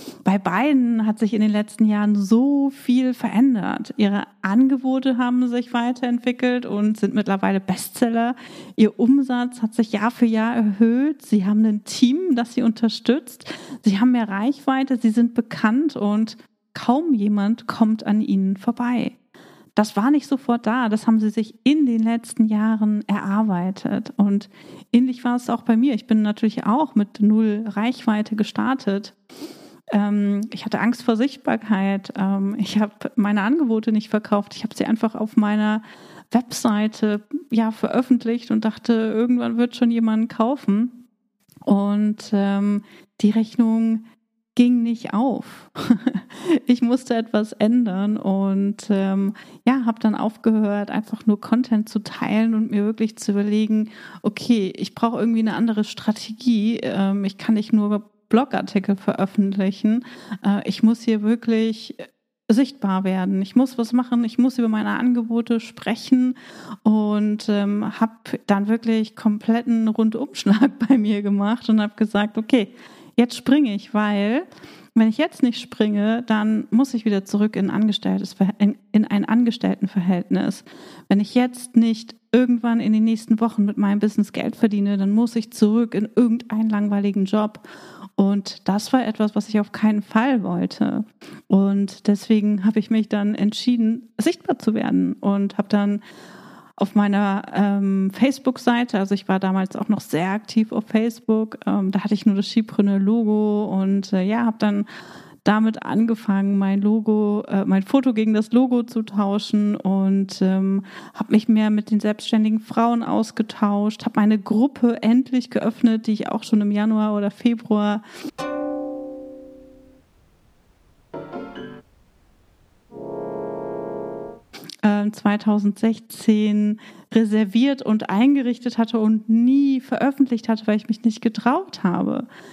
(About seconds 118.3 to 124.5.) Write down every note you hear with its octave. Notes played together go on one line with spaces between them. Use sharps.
C4 D4 F#4
D#3 F#3 D4 E4 A4 A#4
G3 A#3 C4 C#4 F4 A4
B2 D3 G3 G6 G#6 F#7
C#2 A2 F3 G#3 A#3